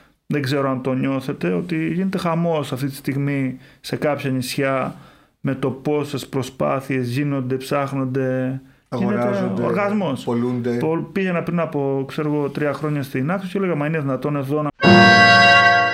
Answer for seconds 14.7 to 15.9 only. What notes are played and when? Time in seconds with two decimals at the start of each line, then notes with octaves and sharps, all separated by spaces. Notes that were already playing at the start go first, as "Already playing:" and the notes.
14.83 A#1 G2 A#2 C#5 F5 G6 B6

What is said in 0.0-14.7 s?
δεν ξέρω αν το νιώθετε, ότι γίνεται χαμός αυτή τη στιγμή σε κάποια νησιά με το πόσες προσπάθειες γίνονται, ψάχνονται. Αγοράζονται, οργασμός. πολλούνται. Πήγαινα πριν από ξέρω, τρία χρόνια στην άκρη και έλεγα Μα είναι δυνατόν εδώ να